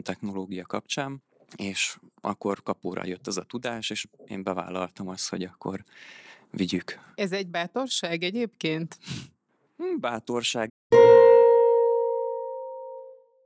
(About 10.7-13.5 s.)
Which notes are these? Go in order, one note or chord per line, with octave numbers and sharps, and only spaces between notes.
A#4 C5